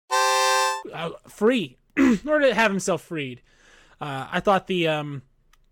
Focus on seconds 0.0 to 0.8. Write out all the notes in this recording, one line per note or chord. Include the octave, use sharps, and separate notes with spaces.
G4 C5 A5